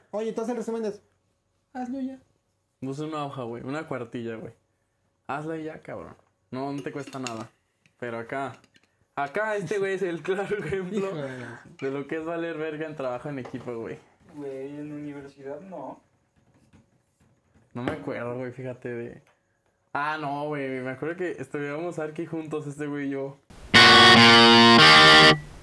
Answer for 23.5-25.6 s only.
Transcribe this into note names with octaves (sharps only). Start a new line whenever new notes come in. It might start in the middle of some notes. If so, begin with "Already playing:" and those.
A#2 F#4
A#2
D#3 G4